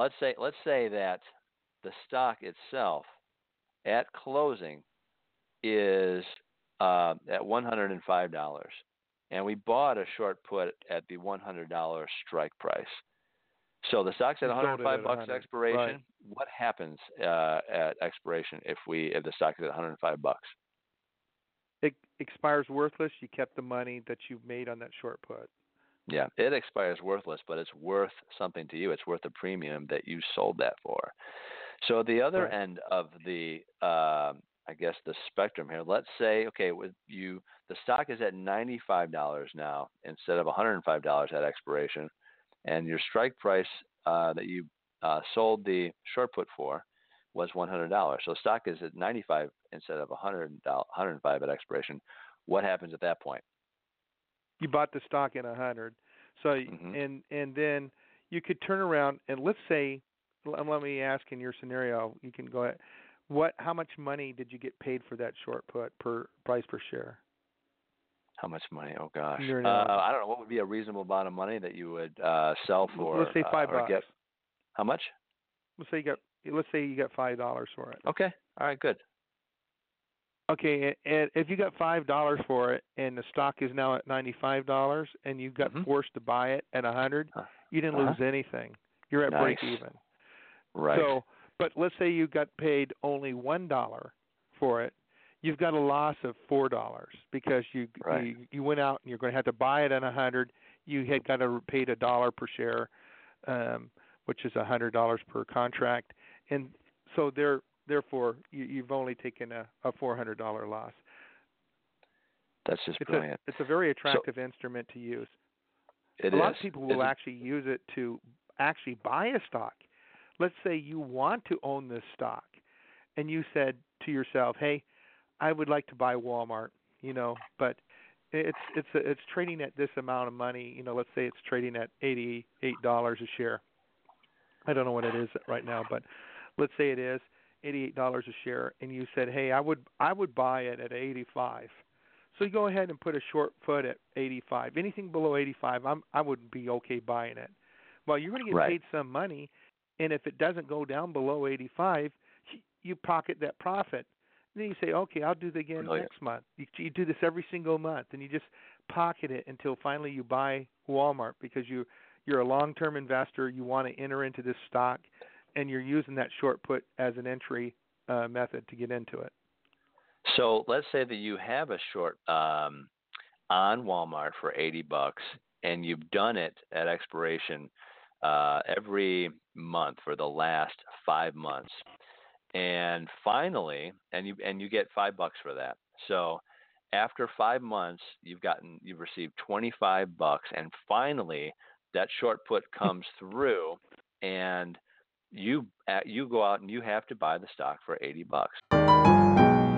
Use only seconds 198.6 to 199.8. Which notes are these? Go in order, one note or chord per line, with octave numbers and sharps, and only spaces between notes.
D#2 D#3 G#3 D5
B5
G1 G2 F3 G#5
B1 B2 G#3 G5